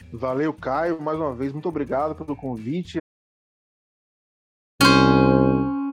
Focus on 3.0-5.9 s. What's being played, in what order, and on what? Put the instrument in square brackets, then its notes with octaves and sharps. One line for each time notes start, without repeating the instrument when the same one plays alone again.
[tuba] C2 [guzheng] C#4 C5